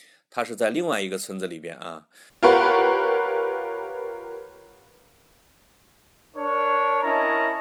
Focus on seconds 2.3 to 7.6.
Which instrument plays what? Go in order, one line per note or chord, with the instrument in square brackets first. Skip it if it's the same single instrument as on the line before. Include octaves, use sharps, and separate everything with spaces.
[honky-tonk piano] F4 G4 A#4 B4 C#5 F#5
[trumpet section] D4 A#4 C#5
C#4 E4 A#4 D#5 A5 A#5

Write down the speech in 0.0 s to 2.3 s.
他是在另外一个村子里边啊，